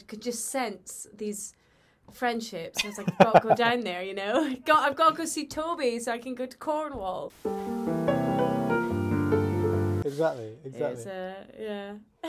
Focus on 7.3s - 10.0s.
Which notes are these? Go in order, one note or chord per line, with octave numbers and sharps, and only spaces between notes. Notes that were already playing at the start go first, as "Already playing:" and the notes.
G3 A4
A#3
E3
C3 C#5
G3
B4
A#3
F3 A#4
G2
D3
G2 A4
F3
A4
G2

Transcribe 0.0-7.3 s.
could just sense these friendships. I was like, I've got to go down there. You know, got I've got to go see Toby so I can go to Cornwall.